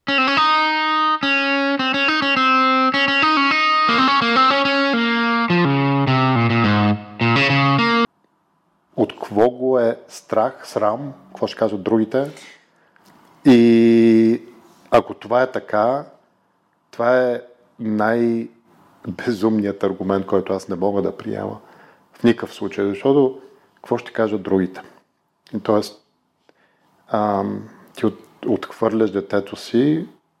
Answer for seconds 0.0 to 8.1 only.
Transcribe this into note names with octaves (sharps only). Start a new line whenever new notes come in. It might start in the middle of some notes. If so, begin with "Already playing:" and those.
C#4
C4
C#4
D#4
C#4
C4
C#4
D#4
C#4
C4
C#4
C#4
D#4
C#4
D#4
A#3
C4
C#4
A#3
C4
C#4
C#4
A#3
F3
C#3
C3
A#2
A#2
G#2
A#2
C#3
C#3
A#3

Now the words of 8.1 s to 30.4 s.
от какво го е страх, срам, какво ще кажат другите. И ако това е така, това е най-безумният аргумент, който аз не мога да приема в никакъв случай, защото какво ще кажат другите? И, тоест, ам, ти от, отхвърляш детето си